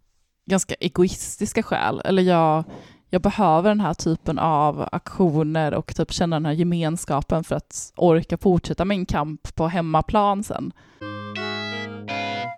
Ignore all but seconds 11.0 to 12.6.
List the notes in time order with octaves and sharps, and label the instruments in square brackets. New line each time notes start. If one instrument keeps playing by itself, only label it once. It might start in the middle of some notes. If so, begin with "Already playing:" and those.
[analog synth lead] G#2 [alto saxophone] C5 [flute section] D6
[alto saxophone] F#4 [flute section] G#4 F6 [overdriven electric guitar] E5
[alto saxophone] A#3
[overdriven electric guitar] B2 B4 [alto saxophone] C#4 [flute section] F5 B5